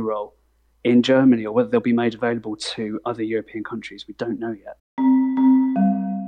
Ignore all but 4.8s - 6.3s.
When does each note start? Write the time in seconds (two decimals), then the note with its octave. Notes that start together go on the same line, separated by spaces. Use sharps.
4.98 C4
5.37 C4
5.76 G3